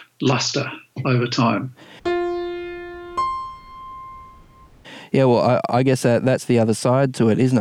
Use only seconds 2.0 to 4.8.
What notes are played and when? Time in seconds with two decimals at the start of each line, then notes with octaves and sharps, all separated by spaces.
2.05 F4
3.17 C6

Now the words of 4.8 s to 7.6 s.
Yeah, well, I, I guess that, that's the other side to it, isn't it?